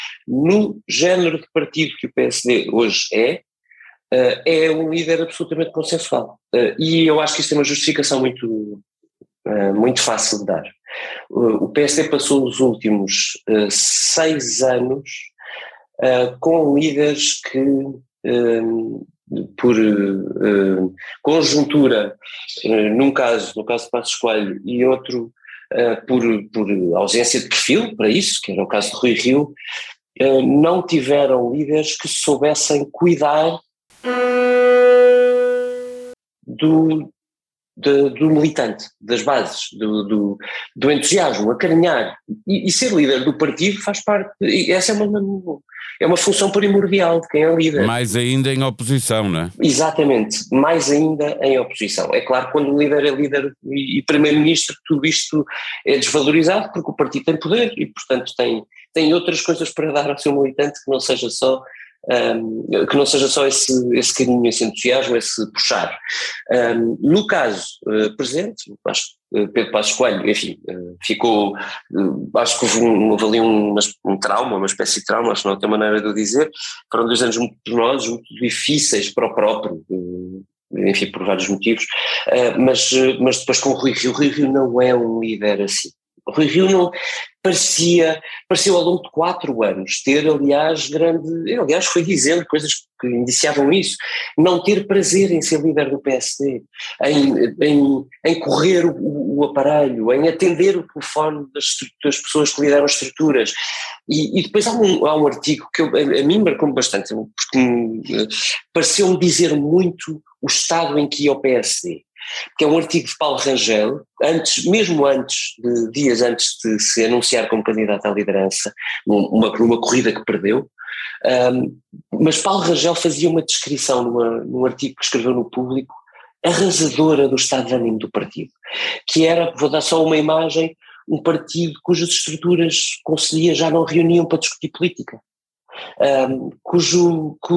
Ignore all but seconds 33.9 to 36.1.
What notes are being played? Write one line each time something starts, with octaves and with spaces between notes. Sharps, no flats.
B3 B4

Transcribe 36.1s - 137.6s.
do, de, do militante, das bases, do, do, do entusiasmo, acarinhar. E, e, ser líder do partido faz parte, essa é uma, é uma função primordial de quem é líder. Mais ainda em oposição, não é? Exatamente, mais ainda em oposição. É claro que quando o líder é líder e, e primeiro-ministro, tudo isto é desvalorizado porque o partido tem poder e, portanto, tem, tem outras coisas para dar ao seu militante que não seja só um, que não seja só esse, esse carinho, esse entusiasmo, esse puxar. Um, no caso uh, presente, acho que uh, Pedro Passos Coelho, enfim, uh, ficou, acho que houve, um, houve ali um, um, trauma, uma espécie de trauma, acho que não outra maneira de eu dizer, foram dois anos muito penosos, muito difíceis para o próprio, enfim, por vários motivos, mas, mas depois com o Rui Rio, o Rui Rio não é um líder assim. Rui Rio não parecia, pareceu ao longo de quatro anos ter, aliás, grande, aliás, foi dizendo coisas que indiciavam isso, não ter prazer em ser líder do PSD, em, em, em correr o, o, aparelho, em atender o telefone das, das pessoas que lideram as estruturas. E, e depois há um, há um artigo que eu, a, a mim marcou-me bastante, porque pareceu-me dizer muito o estado em que ia o PSD que é um artigo de Paulo Rangel, antes, mesmo antes, de, dias antes de se anunciar como candidato à liderança, numa, numa corrida que perdeu, um, mas Paulo Rangel fazia uma descrição numa, num artigo que escreveu no Público, arrasadora do estado de ânimo do partido, que era, vou dar só uma imagem, um partido cujas estruturas conselhias já não reuniam para discutir política, um, cujo,